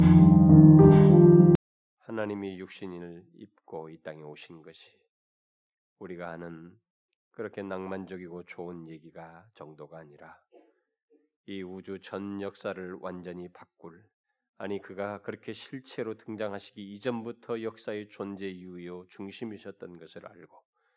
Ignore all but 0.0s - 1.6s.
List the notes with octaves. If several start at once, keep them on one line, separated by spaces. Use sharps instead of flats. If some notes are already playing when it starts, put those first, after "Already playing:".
Already playing: F2 D#3
G2
D#3
G2 D#4 G4
F3
F3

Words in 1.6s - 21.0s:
하나님이 육신을 입고 이 땅에 오신 것이 우리가 아는 그렇게 낭만적이고 좋은 얘기가 정도가 아니라 이 우주 전 역사를 완전히 바꿀 아니 그가 그렇게 실체로 등장하시기 이전부터 역사의 존재 이유요 중심이셨던 것을 알고